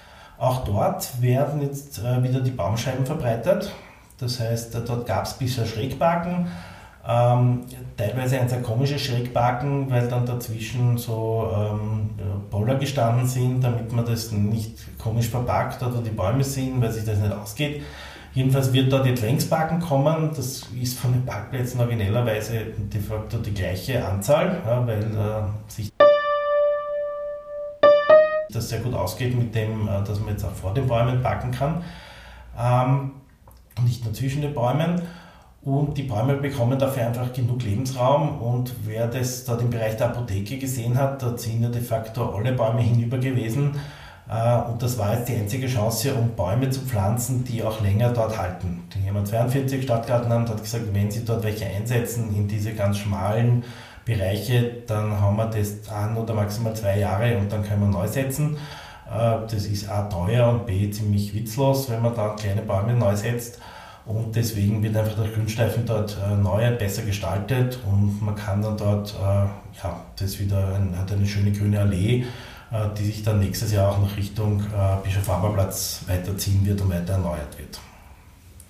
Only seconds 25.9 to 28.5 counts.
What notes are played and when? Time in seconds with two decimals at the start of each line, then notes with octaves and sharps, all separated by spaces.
26.00 D5
27.83 D5
28.09 D#5